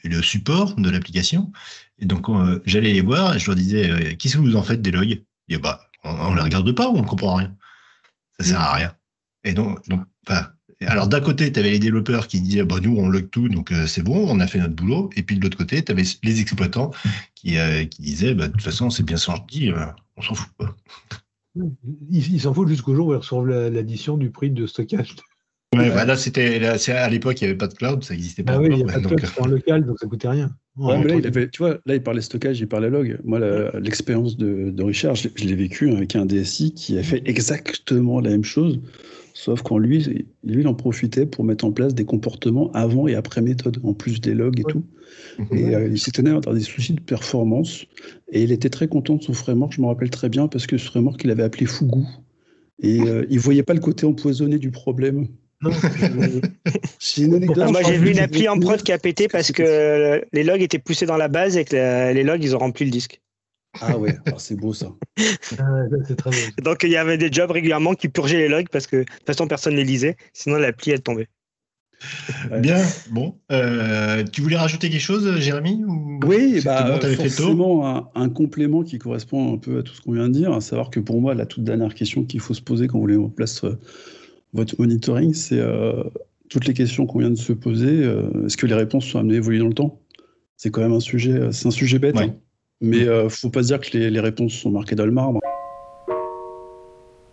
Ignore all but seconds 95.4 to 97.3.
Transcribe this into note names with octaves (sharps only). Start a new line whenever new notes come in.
C#5 F5 C6
F#4 A#4 D#5 A#5 C#6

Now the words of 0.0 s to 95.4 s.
et le, support de l'application. Et donc, euh, j'allais les voir et je leur disais, euh, qu'est-ce que vous en faites des logs? Et bah, on, on les regarde pas ou on comprend rien. Ça sert à rien. Et donc, donc enfin, alors d'un côté, tu avais les développeurs qui disaient bah, nous on log tout, donc euh, c'est bon, on a fait notre boulot. Et puis de l'autre côté, tu avais les exploitants qui, euh, qui disaient bah, de toute façon c'est bien sorti, euh, on s'en fout pas. Ils s'en foutent jusqu'au jour où ils reçoivent l'addition du prix de stockage. Ouais, bah là c'était à l'époque il n'y avait pas de cloud, ça n'existait pas. Ah oui, il n'y a pas de cloud, c'était en local, donc ça coûtait rien. Ouais, mais là, il avait, tu vois, là, il parlait stockage, il parlait log. Moi, l'expérience de, de, Richard, je, l'ai vécu avec un DSI qui a fait exactement la même chose, sauf qu'en lui, lui, il en profitait pour mettre en place des comportements avant et après méthode, en plus des logs et tout. Et euh, il s'étonnait d'avoir des soucis de performance. Et il était très content de son framework, je me rappelle très bien, parce que ce framework, il avait appelé Fugu. Et euh, il voyait pas le côté empoisonné du problème. Non, ah, moi, j'ai vu une appli en prod qui a pété parce que les logs étaient poussés dans la base et que les logs, ils ont rempli le disque. Ah ouais, c'est beau ça. Ah, très beau. Donc il y avait des jobs régulièrement qui purgeaient les logs parce que de toute façon personne ne les lisait, sinon l'appli elle tombait. Bien, bon. Euh, tu voulais rajouter quelque chose, Jérémy Oui, bah, forcément un, un, complément qui correspond un peu à tout ce qu'on vient de dire, à savoir que pour moi, la toute dernière question qu'il faut se poser quand vous voulez en place euh, votre monitoring, c'est euh, toutes les questions qu'on vient de se poser. Euh, est-ce que les réponses sont amenées à évoluer dans le temps? C'est quand même un sujet, c'est un sujet bête. Hein. Mais ne faut pas dire que les, réponses sont marquées dans le marbre.